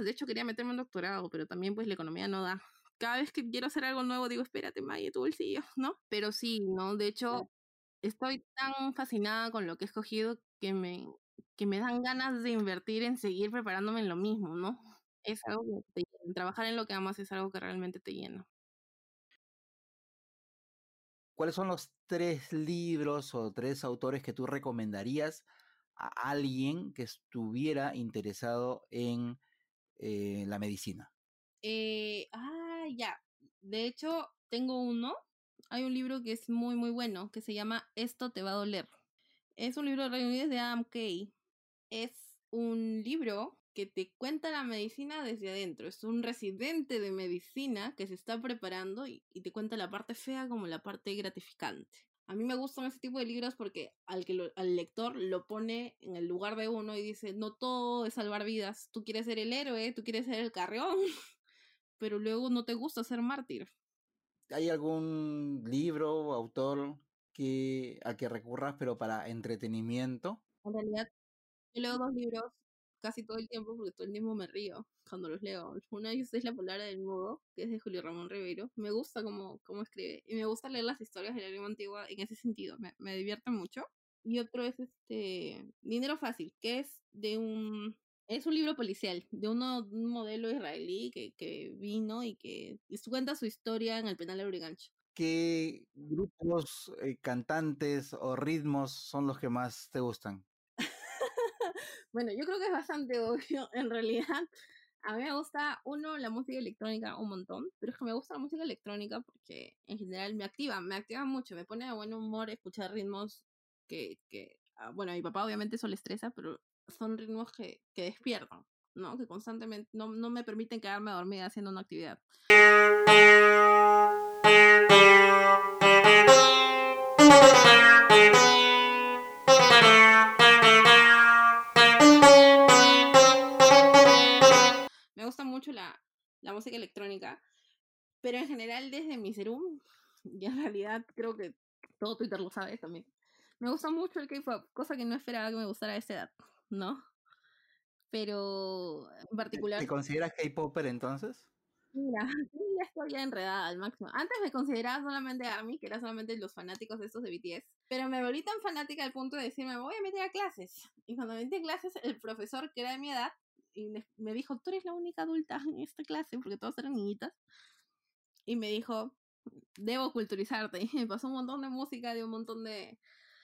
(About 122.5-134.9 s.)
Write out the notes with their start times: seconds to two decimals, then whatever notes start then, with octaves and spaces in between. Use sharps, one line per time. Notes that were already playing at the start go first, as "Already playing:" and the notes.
Already playing: G#3
123.07 G#3
124.44 G#3
124.89 G3
125.81 G3
126.04 G#3
126.27 C4
127.19 D4
127.30 C#4
127.41 C4
127.54 B3
127.64 A#3
128.10 G#3
128.33 B3
129.48 C4
129.59 B3
129.70 A#3
129.82 A3
130.39 A#3
130.62 A3
130.85 A#3
131.76 A#3
132.00 D4
132.22 C#4
132.68 B3
133.14 C4
133.60 C4
133.71 C#4
133.94 C#4
134.05 B3
134.41 C4
134.51 B3